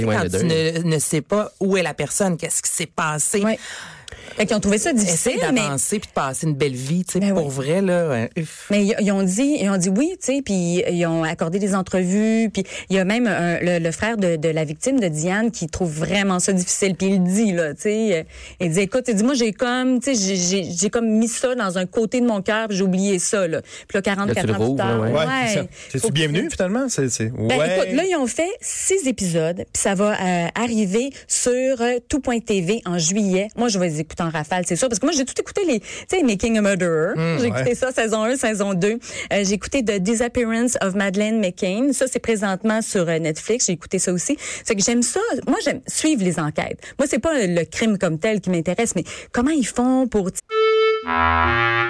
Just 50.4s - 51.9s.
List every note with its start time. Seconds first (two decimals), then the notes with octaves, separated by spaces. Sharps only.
50.50 A4
51.05 E2
51.44 A#2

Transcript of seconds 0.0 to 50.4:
Ouais, quand tu deuil. ne, ne sais pas où est la personne, qu'est-ce qui s'est passé? Ouais. Fait qu'ils ont trouvé ça difficile, Essaye mais d'avancer puis de passer une belle vie, tu sais, Ben pour oui. vrai, là. uff. Mais ils, ont dit, ils ont dit oui, tu sais, puis ils ont accordé des entrevues, puis il y a même un- le, le frère de, de la victime de Diane qui trouve vraiment ça difficile, puis il le dit là, tu sais, euh, il dit écoute, il dit moi j'ai comme, tu sais, j'ai- j'ai j'ai comme mis ça dans un côté de mon cœur, j'ai oublié ça là. Puis là 44 Là, tu le ans plus tard, ouais. Ouais, ouais. c'est bienvenu, finalement? C'est, Ben, ouais. écoute, là, ils ont fait six épisodes, puis ça va euh, arriver sur euh, tout.tv en juillet. Moi, je vais les écouter en rafale, c'est sûr, parce que moi, j'ai tout écouté les, tu sais, Making a Murderer. j'ai ouais. écouté ça, saison 1, saison 2. Euh, j'ai écouté The Disappearance of Madeleine McCain. Ça, c'est présentement sur euh, Netflix. J'ai écouté ça aussi. C'est que j'aime ça. Moi, j'aime suivre les enquêtes. Moi, c'est pas le crime comme tel qui m'intéresse, mais comment ils font pour, tu